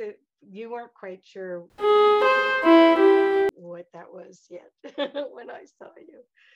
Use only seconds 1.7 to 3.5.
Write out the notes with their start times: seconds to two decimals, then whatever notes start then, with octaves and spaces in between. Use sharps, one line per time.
1.81 G#4
2.25 C5
2.65 E4
2.99 G4